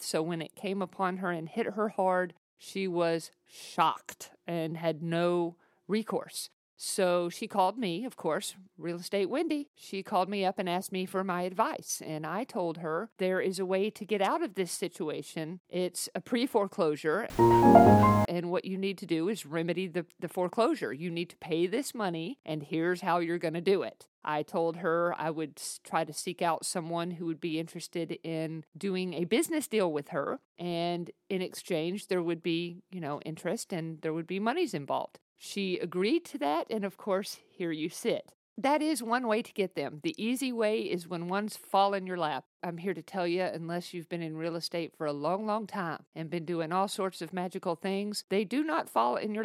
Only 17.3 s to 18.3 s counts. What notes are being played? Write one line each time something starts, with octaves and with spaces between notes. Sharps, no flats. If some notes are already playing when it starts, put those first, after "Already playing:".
A#2 A#5
A#5
G3 A#3 C#4 G#5
F5
G#2 G#5
C6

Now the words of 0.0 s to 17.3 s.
So when it came upon her and hit her hard, she was shocked and had no recourse. So she called me, of course, Real Estate Wendy. She called me up and asked me for my advice. And I told her there is a way to get out of this situation. It's a pre foreclosure.